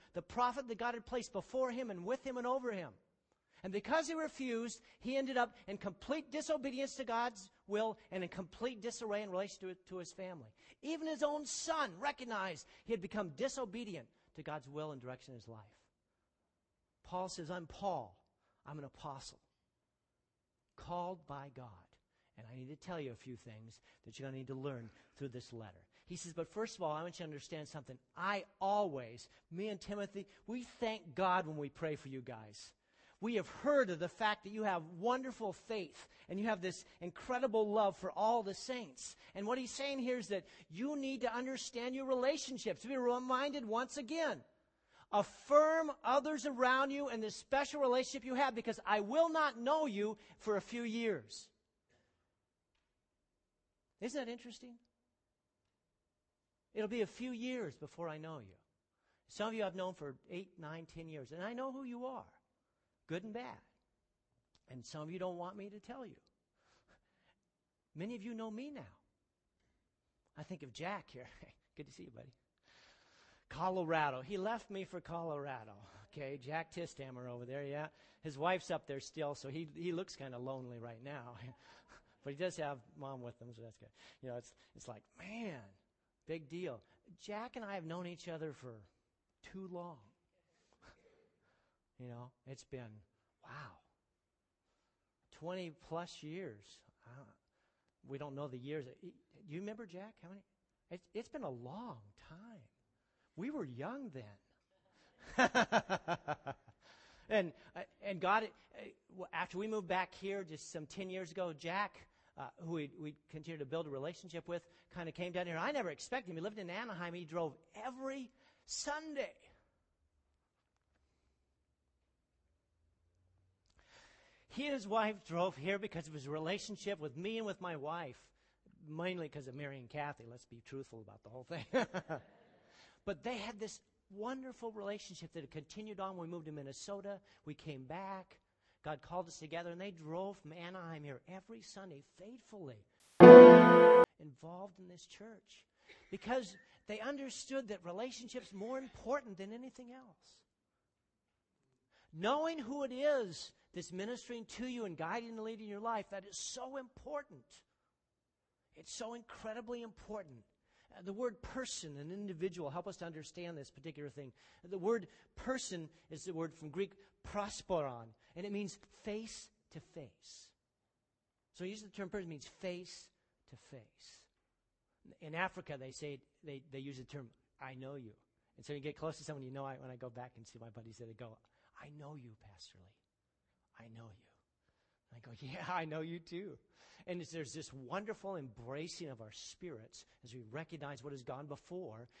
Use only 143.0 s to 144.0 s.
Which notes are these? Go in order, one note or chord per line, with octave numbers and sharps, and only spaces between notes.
F3 A3 B3